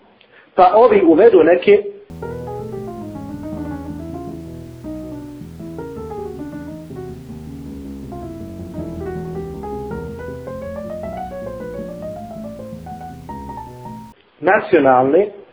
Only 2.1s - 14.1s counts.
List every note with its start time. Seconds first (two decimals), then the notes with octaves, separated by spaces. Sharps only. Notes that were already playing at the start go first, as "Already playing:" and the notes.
Already playing: E2
2.22 B2 A#4
2.30 B4
2.40 B2
2.47 G#4
2.58 A1 A4
2.72 A1 G4
2.87 F4
2.96 G#2
3.01 D#4
3.15 E1 C#4
3.29 E1 D4
3.43 D#4
3.52 E2 D4
3.65 D4
3.71 E2 C#4
3.85 E2 D4
3.99 E4
4.09 C#3 F4
4.27 E2 E4
4.46 B2
4.66 B2
4.84 B1 D#4
5.02 B2
5.11 D4
5.21 B2
5.41 E2
5.60 E2 E4
5.77 C#3 A#4
5.96 D#2 A4
6.10 G#4
6.16 D#2 G4
6.25 F#4
6.34 C#3
6.39 D4
6.52 E2 D4
6.67 E2 D#4
6.90 C3
6.96 F#4
7.09 D#2
7.29 D#2
7.47 C#3
7.66 C#2
7.85 C#2
8.03 C3
8.12 F4
8.22 F#1 E4
8.40 F#1
8.59 F2
8.74 D#4
8.78 E1 E4
8.97 E1 G4
9.06 F#4
9.16 E2
9.25 F#4
9.35 C#2 G4
9.54 C#2
9.63 G#4
9.72 C3
9.91 E2 A#4
10.09 E2
10.19 B4
10.28 C3
10.47 F1 C5
10.62 F1 C#5
10.76 D5
10.84 F2
10.90 D#5
11.03 B1 E5
11.13 F5
11.17 B1 F#5
11.31 C#5
11.41 A#2 C5
11.60 A#1 B4
11.74 A#1 C#5
11.89 D5
11.98 G#2 D#5
12.16 A1 F5
12.31 A1 E5
12.44 D5
12.54 A2 C5
12.72 E2
12.86 E2 F#5
13.01 F#5
13.09 C3
13.29 C#2 A#5
13.48 B2 A#5
13.57 A5
13.67 B2
13.85 A1 A#5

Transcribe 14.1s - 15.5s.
nacionalne